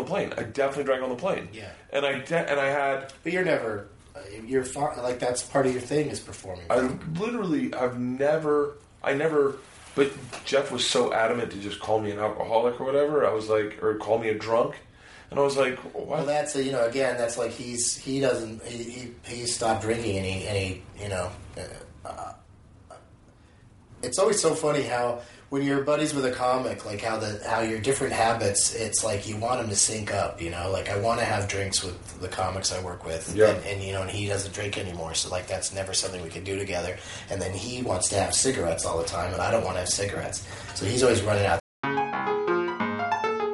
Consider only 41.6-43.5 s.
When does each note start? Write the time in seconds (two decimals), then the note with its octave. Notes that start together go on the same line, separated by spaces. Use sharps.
41.83 C#3
41.97 G#5
42.13 C2
42.27 G#4
42.47 F3
42.68 B5
42.80 G#2
42.99 F5
43.12 A5
43.24 A4
43.40 G#4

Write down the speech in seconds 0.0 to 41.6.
plane. I definitely drank on the plane. Yeah. And I de- and I had But you're never. Uh, you're far, like that's part of your thing is performing. I literally, I've never, I never, but Jeff was so adamant to just call me an alcoholic or whatever. I was like, or call me a drunk. And I was like, well, that's a, you know again that's like he's he doesn't he he, he stopped drinking and he and he you know. Uh, it's always so funny how when you're buddies with a comic, like how the how your different habits, it's like you want them to sync up. You know, like I want to have drinks with the comics I work with, Yeah. and, and you know, and he doesn't drink anymore, so like that's never something we can do together. And then he wants to have cigarettes all the time, and I don't want to have cigarettes, so he's always running out